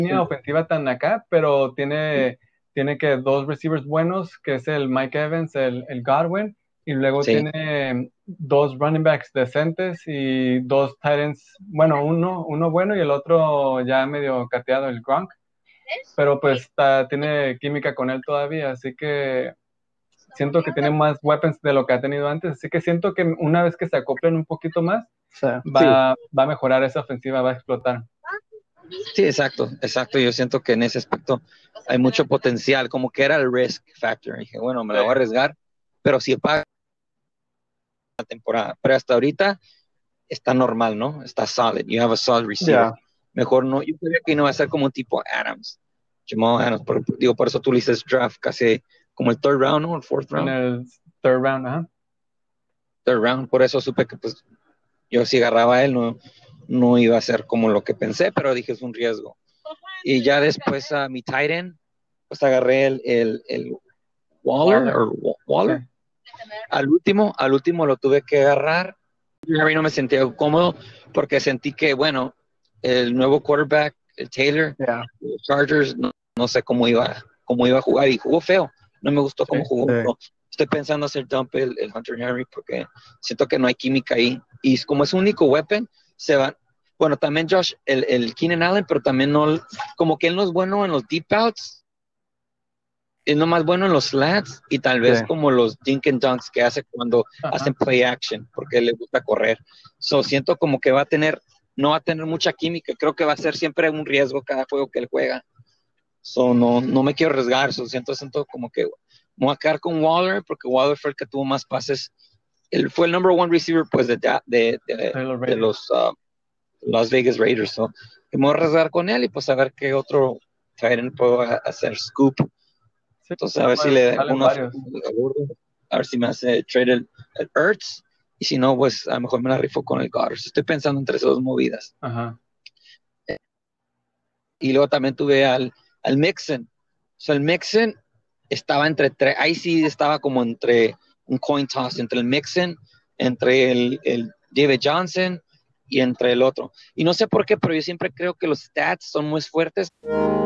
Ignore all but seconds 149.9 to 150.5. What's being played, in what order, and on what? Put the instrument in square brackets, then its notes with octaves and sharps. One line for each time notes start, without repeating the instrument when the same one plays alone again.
[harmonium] D#2 D#3 G#3 A#4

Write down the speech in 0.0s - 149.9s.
línea ofensiva tan acá, pero tiene, tiene que dos receivers buenos, que es el Mike Evans, el, el Godwin, y luego Sí. tiene dos running backs decentes y dos tight ends, bueno, uno, uno bueno y el otro ya medio cateado, el Gronk, pero pues está- tiene química con él todavía, así que siento que tiene más weapons de lo que ha tenido antes, así que siento que una vez que se acoplen un poquito más, Sí. va, va a mejorar esa ofensiva, va a explotar. Sí, exacto, exacto. Yo siento que en ese aspecto hay mucho potencial, como que era el risk factor. dije, bueno, me la voy a arriesgar, pero si paga la temporada. Pero hasta ahorita está normal, ¿no? Está solid. You have a solid receiver. Yeah. Mejor no. Yo sabía que no va a ser como un tipo Adams. Jamal Adams. Por- digo, por eso tú le dices draft casi como el third round, ¿no? El fourth En round. el third round, ajá. third round. Por eso supe que pues yo si agarraba a él no, no iba a ser como lo que pensé, pero dije es un riesgo. Y ya después a mi tight end, pues agarré el, el, el Waller, o Wa- Waller. Al último, al último lo tuve que agarrar. Y a mí no me sentía cómodo porque sentí que, bueno, el nuevo quarterback, el Taylor, Yeah. los Chargers, no, no sé cómo iba, cómo iba a jugar y jugó feo. No me gustó cómo Sí, jugó. sí. No, Estoy pensando hacer dump el, el Hunter Henry porque siento que no hay química ahí. Y como es un único weapon, se va. Bueno, también Josh, el, el Keenan Allen, pero también no, como que él no es bueno en los deep outs. Es nomás bueno en los slats y tal vez Sí. como los dink and dunks que hace cuando Ajá. hacen play action, porque le gusta correr. So, siento como que va a tener, no va a tener mucha química. Creo que va a ser siempre un riesgo cada juego que él juega. So, no, no me quiero arriesgar. So, siento, siento como que me voy a quedar con Waller, porque Waller fue el que tuvo más pases. Él fue el number one receiver, pues, de, de, los uh, Las Vegas Raiders. So, voy a arriesgar con él y pues a ver qué otro end puedo hacer scoop. Sí, Entonces, a ver si le salen unos- varios. a ver si me hace trade el, el Ertz. Y si no, pues a lo mejor me la rifo con el Goddard. Estoy pensando entre esas dos movidas. Ajá. Y luego también tuve al, al Mixon. O sea, el Mixon estaba entre tres, ahí sí estaba como entre un coin toss, entre el Mixon, entre el, el David Johnson y entre el otro. Y no sé por qué, pero yo siempre creo que los stats son muy fuertes